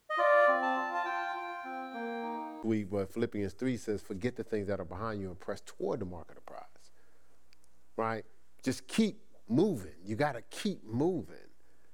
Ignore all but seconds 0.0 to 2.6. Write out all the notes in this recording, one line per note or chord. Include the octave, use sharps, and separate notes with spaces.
D#5
F4 D5
C4
A5
F4
A5
F4 G5
F4
C4
A#3
D#4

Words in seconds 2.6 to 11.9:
week, but Philippians 3 says, forget the things that are behind you and press toward the mark of the prize. Right? Just keep moving. You got to keep moving.